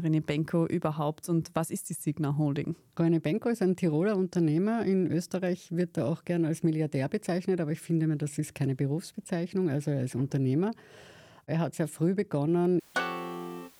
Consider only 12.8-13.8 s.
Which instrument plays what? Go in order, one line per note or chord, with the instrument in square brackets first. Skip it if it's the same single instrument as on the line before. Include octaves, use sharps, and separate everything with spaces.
[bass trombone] F3 [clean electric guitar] C4 A4 [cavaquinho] G4 C#5 C#6 [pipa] F#5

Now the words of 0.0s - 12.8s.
René Benko überhaupt und was ist die Signa Holding? René Benko ist ein Tiroler Unternehmer. In Österreich wird er auch gern als Milliardär bezeichnet, aber ich finde, das ist keine Berufsbezeichnung, also er ist Unternehmer. Er hat sehr früh begonnen